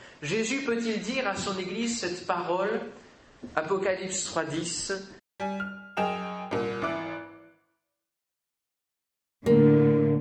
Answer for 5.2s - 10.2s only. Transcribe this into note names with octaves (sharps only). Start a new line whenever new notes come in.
G3 G#5
F6
F#2 G#4 D#5 G5 E7 F7
C2 A#2
G#1 E3 E5 D6 F#6
A2 D3 A#3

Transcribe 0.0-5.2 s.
Jésus peut-il dire à son Église cette parole, Apocalypse 3.10,